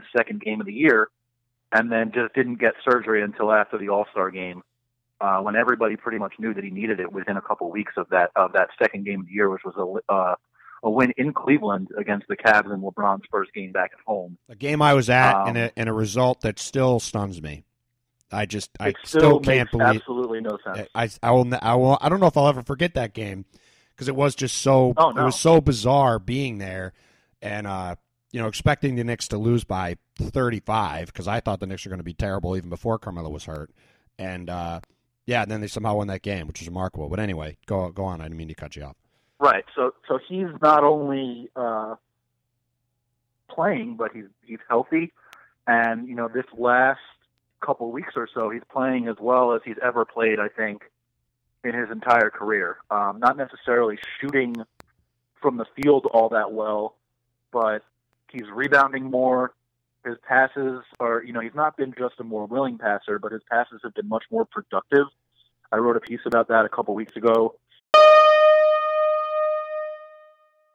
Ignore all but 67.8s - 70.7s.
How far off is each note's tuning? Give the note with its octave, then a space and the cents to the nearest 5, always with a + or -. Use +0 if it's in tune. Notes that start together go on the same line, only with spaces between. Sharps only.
D#5 -20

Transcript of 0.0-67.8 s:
the second game of the year, and then just didn't get surgery until after the All Star game uh, when everybody pretty much knew that he needed it within a couple weeks of that of that second game of the year, which was a uh, a win in Cleveland against the Cavs in LeBron's first game back at home. A game I was at Um, and, a, and a result that still stuns me. I just I still, still, can't makes believe absolutely no sense. I, I I will I will I don't know if I'll ever forget that game because it was just so Oh, it was so bizarre being there and uh you know expecting the Knicks to lose by 35 because I thought the Knicks were going to be terrible even before Carmelo was hurt and uh yeah and then they somehow won that game which is remarkable but anyway go go on I didn't mean to cut you off Right. So so he's not only uh, playing, but he's he's healthy, and you know this last couple weeks or so, he's playing as well as he's ever played. I think in his entire career. Um, not necessarily shooting from the field all that well, but he's rebounding more. His passes are, you know, he's not been just a more willing passer, but his passes have been much more productive. I wrote a piece about that a couple weeks ago